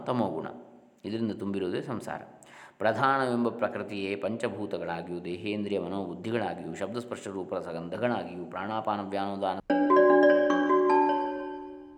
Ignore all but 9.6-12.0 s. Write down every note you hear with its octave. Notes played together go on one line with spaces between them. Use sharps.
D4 C#5
F#4
D5
D4
D5
C#5
D4 C#6
F#4
D4 A5
C#5